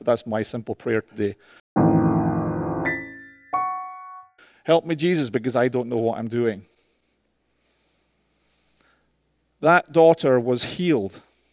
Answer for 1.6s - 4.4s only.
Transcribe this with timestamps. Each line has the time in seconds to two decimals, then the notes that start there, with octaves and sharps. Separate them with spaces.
1.76 A1 F2 A2 D#3
2.85 A6 B6
3.53 F#5 C#6